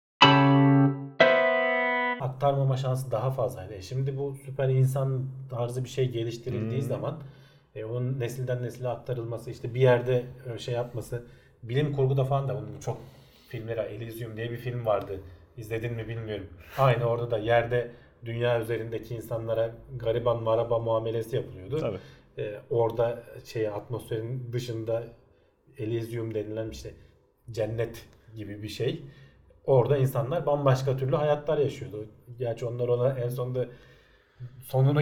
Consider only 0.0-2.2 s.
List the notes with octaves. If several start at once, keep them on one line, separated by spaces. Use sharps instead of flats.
C#3 G4 A4 C#5 A5 B5
B3 C5 E5